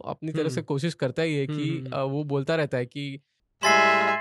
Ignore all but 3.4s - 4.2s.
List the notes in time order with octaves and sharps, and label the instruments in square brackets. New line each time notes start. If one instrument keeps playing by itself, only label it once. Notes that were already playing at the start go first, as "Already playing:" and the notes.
[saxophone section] A2 G3 G#3 [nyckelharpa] E5 [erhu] G#5 [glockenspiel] C6 A6 C7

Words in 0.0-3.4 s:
अपनी तरह से हम्म। कोशिश करता ही है कि हम्म। वो बोलता रहता है कि